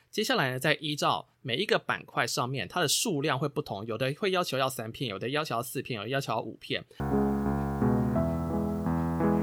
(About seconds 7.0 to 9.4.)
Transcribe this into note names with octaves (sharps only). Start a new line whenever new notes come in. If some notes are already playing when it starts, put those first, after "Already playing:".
Already playing: C#2 F#5
C#3 G#3
C#2
B2 G#3
E2 E5
E3 G#3
E2
E3 G#3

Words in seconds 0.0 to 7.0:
接下来呢，再依照每一个板块上面它的数量会不同，有的会要求要三片，有的要求要四片，有的要求要五片。